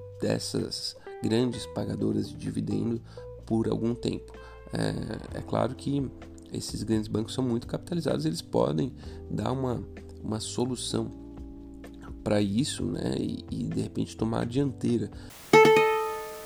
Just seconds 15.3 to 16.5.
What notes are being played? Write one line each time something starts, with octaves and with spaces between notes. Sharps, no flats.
A4
A4
D#5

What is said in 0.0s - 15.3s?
dessas grandes pagadoras de dividendo por algum tempo. É, é, claro que esses grandes bancos são muito capitalizados, eles podem dar uma, uma solução para isso né, e, e, de repente tomar a dianteira